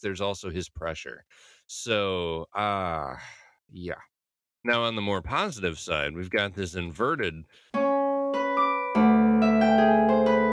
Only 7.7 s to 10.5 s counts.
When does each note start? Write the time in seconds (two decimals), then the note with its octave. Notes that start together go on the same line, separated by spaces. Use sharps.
7.74 C#4
8.34 B4
8.57 D6
8.95 D2
9.42 E5
9.61 G5
9.78 G#4
10.09 C5
10.26 B4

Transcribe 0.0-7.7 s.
there's also his pressure. So ah uh, yeah. Now on the more positive side we've got this inverted